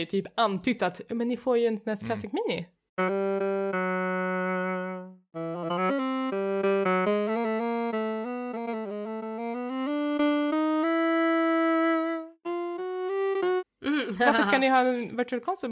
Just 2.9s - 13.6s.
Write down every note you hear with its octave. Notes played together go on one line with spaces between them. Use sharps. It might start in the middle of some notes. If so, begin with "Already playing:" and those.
F#3
G3
G3
F#3
E3
F3
E3
F3
F#3
C#4
C4
G3
G3
F#3
G#3
A3
A#3
A3
A#3
A3
B3
A3
A#3
A#3
A3
G3
G#3
A3
A3
A#3
B3
C4
D4
D4
D#4
E4
F4
F#4
G4
G4
F#4